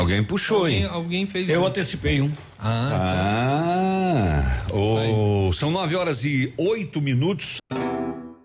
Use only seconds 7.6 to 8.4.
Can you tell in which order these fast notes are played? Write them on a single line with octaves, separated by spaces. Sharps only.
C3 E2 E3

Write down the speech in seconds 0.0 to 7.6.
Alguém puxou, alguém, hein? Alguém fez Eu um. antecipei um. Ah, Ah, o- são nove horas e oito minutos.